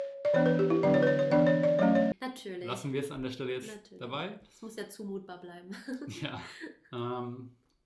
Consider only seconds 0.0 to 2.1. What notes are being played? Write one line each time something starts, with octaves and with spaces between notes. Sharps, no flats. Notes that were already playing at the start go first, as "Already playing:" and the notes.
Already playing: C#5
D5
E3 B3 D4 C#5
B4
G4
E4
D3 F#3 B3 D4 D5
C#5
B4
C#5
C#5
E3 B3 D4 D5
C#5
D5
F#3 A3 C#4 C#5
C#5